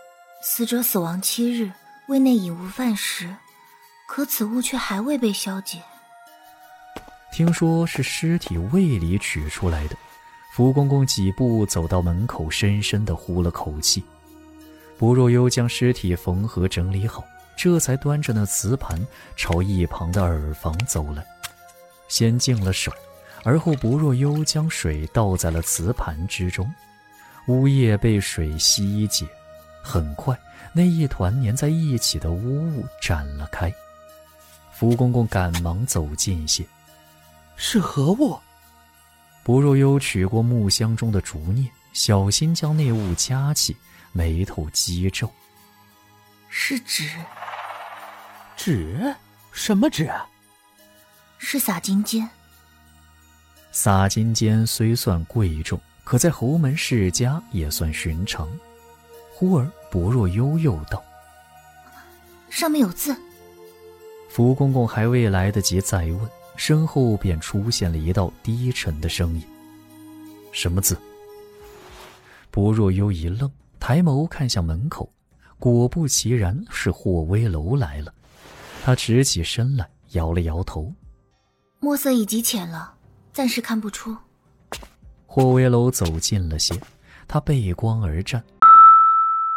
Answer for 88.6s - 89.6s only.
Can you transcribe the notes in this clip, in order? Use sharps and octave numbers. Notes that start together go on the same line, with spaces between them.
E6